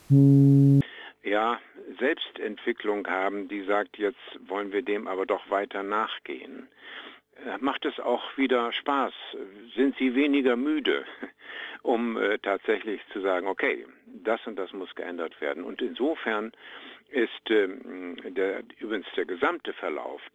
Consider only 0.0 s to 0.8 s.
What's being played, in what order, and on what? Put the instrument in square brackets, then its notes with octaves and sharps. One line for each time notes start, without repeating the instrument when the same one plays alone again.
[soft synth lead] C#3